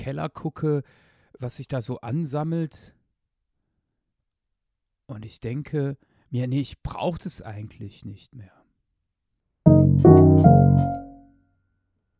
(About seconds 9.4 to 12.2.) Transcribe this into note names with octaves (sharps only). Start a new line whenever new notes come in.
F#1 D#4
F#2 D#3 F#4
F#1 F5